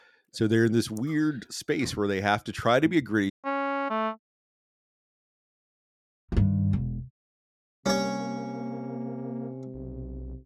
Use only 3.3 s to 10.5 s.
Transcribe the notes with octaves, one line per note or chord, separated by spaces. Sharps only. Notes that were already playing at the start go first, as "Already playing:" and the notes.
C#4
A3
G2 D#3
E1
C3 G3 A#3 C#4 C#5
B1